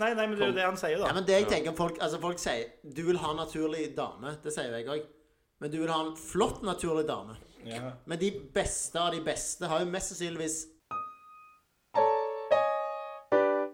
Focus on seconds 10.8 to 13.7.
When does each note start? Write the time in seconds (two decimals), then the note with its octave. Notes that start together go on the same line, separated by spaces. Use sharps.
10.91 D#6
11.94 A4 C#5 D5 A5 A#5
12.51 C#5 D#5 G#5
13.32 D4 G4 B4 D5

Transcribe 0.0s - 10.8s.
nei, nei, men det er jo det han sier, Ja, Nei, men det jeg tenker folk, altså folk sier Du vil ha en naturlig dame. Det sier jeg òg. Men du vil ha en flott, naturlig dame. Ja. Men de beste av de beste har jo mest sannsynligvis